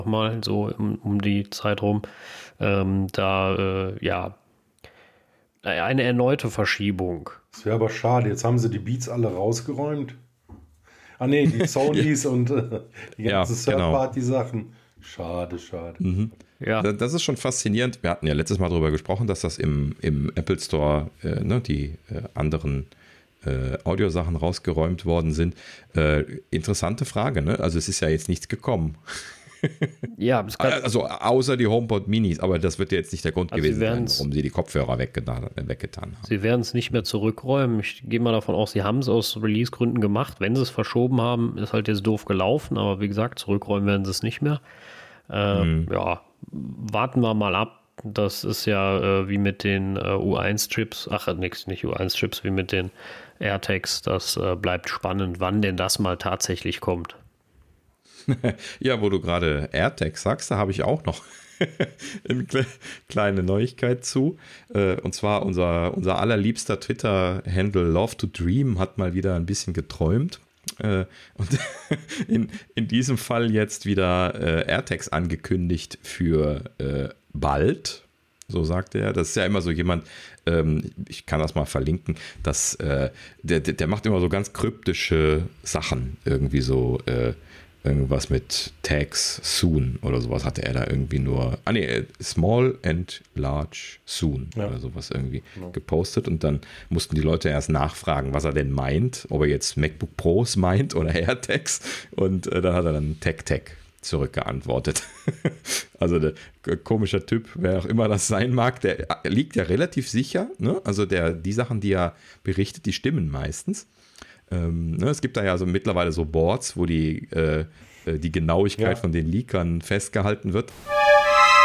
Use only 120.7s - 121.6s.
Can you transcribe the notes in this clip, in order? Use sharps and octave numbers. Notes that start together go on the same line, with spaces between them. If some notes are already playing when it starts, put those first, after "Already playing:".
D5 G#5
C6 D#6 E6 B6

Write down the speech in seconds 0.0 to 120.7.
mal, so um, um die Zeit rum. Ähm, da, äh, ja, eine erneute Verschiebung. Das wäre aber schade. Jetzt haben sie die Beats alle rausgeräumt. Ah, nee, die Sonys und äh, die ganzen ja, genau. Schade, schade. Mhm. Ja. Das ist schon faszinierend. Wir hatten ja letztes Mal darüber gesprochen, dass das im, im Apple Store äh, ne, die äh, anderen äh, Audiosachen rausgeräumt worden sind. Äh, interessante Frage, ne? Also es ist ja jetzt nichts gekommen. ja, also außer die HomePod Minis, aber das wird ja jetzt nicht der Grund also gewesen sein, warum sie die Kopfhörer weggetan, weggetan haben. Sie werden es nicht mehr zurückräumen. Ich gehe mal davon aus, sie haben es aus Release-Gründen gemacht. Wenn sie es verschoben haben, ist halt jetzt doof gelaufen, aber wie gesagt, zurückräumen werden sie es nicht mehr. Äh, mhm. Ja, warten wir mal ab. Das ist ja äh, wie mit den äh, U1-Chips, ach, nix, nicht U1-Chips, wie mit den AirTags. Das äh, bleibt spannend, wann denn das mal tatsächlich kommt. ja, wo du gerade AirTags sagst, da habe ich auch noch eine kleine Neuigkeit zu. Äh, und zwar unser, unser allerliebster Twitter-Handle Love to Dream hat mal wieder ein bisschen geträumt. Äh, und in, in diesem Fall jetzt wieder äh, AirTags angekündigt für bald. So sagt er. Das ist ja immer so jemand, ähm, ich kann das mal verlinken, dass äh, der, der macht immer so ganz kryptische Sachen. Irgendwie so, äh, irgendwas mit Tags soon oder sowas hatte er da irgendwie nur, ah nee, small and large soon ja. oder sowas irgendwie ja. gepostet und dann mussten die Leute erst nachfragen, was er denn meint, ob er jetzt MacBook Pros meint oder AirTags und äh, dann hat er dann Tag Tag zurückgeantwortet. also der komischer Typ, wer auch immer das sein mag, der liegt ja relativ sicher, ne? also der, die Sachen, die er berichtet, die stimmen meistens. Ähm, ne, es gibt da ja so mittlerweile so Boards, wo die, äh, äh die Genauigkeit ja. von den Leakern festgehalten wird.